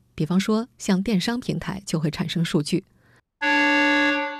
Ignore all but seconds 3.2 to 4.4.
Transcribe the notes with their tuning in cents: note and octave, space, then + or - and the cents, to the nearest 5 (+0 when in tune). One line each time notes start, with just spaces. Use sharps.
D4 +0 C#5 +0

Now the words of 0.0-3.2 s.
比方说像电商平台就会产生数据；